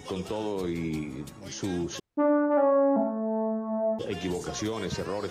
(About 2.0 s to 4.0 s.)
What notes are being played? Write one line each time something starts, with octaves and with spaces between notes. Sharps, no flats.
D4
D4
C#4
A3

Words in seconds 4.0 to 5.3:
equivocaciones, errores